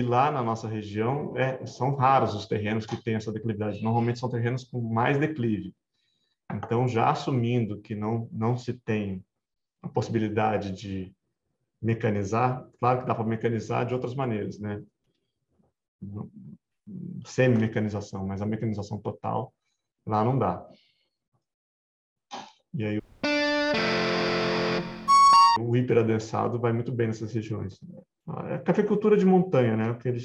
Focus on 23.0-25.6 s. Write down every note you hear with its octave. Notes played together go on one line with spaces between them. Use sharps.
D4
F3 A3
C#6
A#5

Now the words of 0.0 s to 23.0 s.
lá na nossa região é, são raros os terrenos que têm essa declividade. Normalmente são terrenos com mais declive. Então, já assumindo que não não se tem a possibilidade de mecanizar. Claro que dá para mecanizar de outras maneiras, né? Semi-mecanização, mas a mecanização total lá não dá. E aí